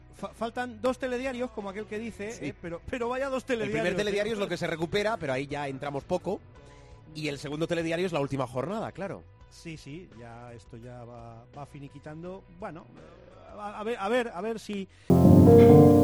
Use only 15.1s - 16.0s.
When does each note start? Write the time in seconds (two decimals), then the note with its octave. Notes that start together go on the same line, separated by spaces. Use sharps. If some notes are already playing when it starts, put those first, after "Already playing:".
Already playing: F2 C3 F3
15.24 G1
15.47 A#3
15.69 D3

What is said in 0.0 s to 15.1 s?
Fa- faltan dos telediarios, como aquel que dice, Sí. eh, pero, pero vaya dos El telediarios. primer telediario ¿eh? es lo que se recupera, pero ahí ya entramos poco. Y el segundo telediario es la última jornada, claro. Sí, sí, ya esto ya va, va finiquitando. Bueno, a, a ver, a ver, a ver si,